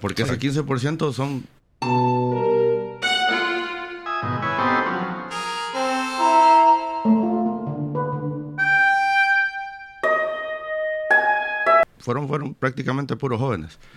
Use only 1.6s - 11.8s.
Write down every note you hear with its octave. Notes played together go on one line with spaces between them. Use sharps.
B2 A5
G3 A#4
F#5
F4
E5 G#5 D#6
G#2 B2 D#3
E4 B4 C#5 G#5
B3 C4 D#4 G4 A4 C5
F3 F#3 C#4
G#4 A#4
C4 A4 C5
E4 A#5
A3
F4
A#3
D3
B4
D3
G5
D#5
G#5
E5